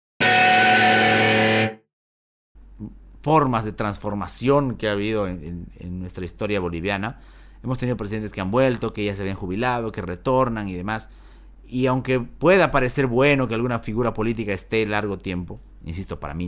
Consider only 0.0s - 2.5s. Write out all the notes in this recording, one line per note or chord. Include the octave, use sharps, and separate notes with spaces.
A2 F#4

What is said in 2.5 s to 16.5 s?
formas de transformación que ha habido en, nuestra historia boliviana, hemos tenido presidentes que han vuelto, que ya se habían jubilado, que retornan y demás. Y aunque pueda parecer bueno que alguna figura política esté largo tiempo, insisto, para mí